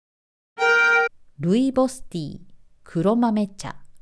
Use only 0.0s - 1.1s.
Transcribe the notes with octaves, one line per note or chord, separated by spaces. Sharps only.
A#4 G5